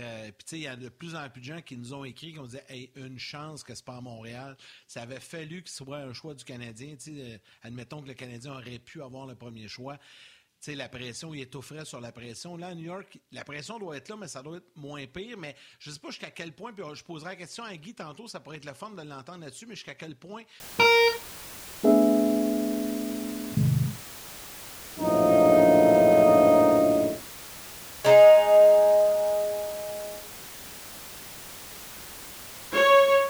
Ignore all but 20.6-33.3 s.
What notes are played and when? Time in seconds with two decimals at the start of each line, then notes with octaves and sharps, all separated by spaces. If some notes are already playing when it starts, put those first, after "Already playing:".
20.80 A#4
21.83 A3 B3 D4 G#4 B4 E5
23.57 E2 A2 C3 D#3 G#3
24.99 A#1 F#2 A2 D3 F3 D#4
28.04 G#3 D#4
32.73 C#5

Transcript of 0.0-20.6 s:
Euh, puis, il y a de plus en plus de gens qui nous ont écrit, qui ont dit hey, une chance que c'est pas à Montréal. Ça avait fallu ce soit un choix du Canadien. Sais, admettons que le Canadien aurait pu avoir le premier choix la pression, il frais sur la pression. Là, New York, la pression doit être là, mais ça doit être moins pire. Mais je ne sais pas jusqu'à quel point, puis je poserai la question à Guy tantôt, ça pourrait être le fun de l'entendre là-dessus, mais jusqu'à quel point,